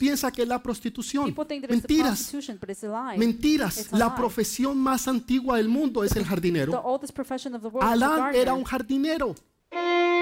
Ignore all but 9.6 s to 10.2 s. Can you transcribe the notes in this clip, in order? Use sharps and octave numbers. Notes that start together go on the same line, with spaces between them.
F4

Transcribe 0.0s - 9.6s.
piensa que es la prostitución. People think that it's the Mentiras. prostitution, but it's a lie. Mentiras. It's a La lie. profesión más antigua del mundo es el The jardinero. oldest profession of the world was a Adán gardener. era un jardinero.